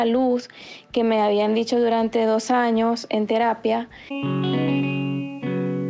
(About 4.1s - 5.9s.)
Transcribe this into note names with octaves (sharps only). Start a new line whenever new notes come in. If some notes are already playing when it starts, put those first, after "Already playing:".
Already playing: C#4
C#3 F#3
F#4
B3 D#4
C#4
C#4
C#3 F#3 B3